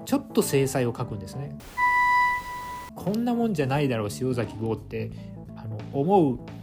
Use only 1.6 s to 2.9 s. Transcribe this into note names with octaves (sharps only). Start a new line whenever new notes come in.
B5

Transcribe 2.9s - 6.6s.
こんなもんじゃないだろう塩崎号って。あの思う